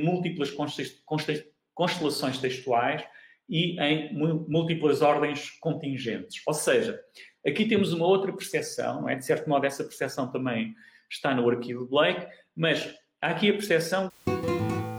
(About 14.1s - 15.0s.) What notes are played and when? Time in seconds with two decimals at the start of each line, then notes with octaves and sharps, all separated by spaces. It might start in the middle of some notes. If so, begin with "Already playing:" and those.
14.27 E3 F#4
14.43 E3 F4
14.59 A2
14.69 F#4
14.75 A2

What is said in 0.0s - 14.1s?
múltiplas constelações textuais e em múltiplas ordens contingentes. Ou seja, aqui temos uma outra percepção, é? De certo modo, essa percepção também está no arquivo Blake, mas há aqui a percepção